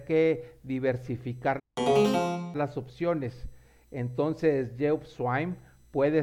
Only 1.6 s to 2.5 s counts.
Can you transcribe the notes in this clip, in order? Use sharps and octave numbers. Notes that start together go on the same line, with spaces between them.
B2
C#3
G#3
C4
F3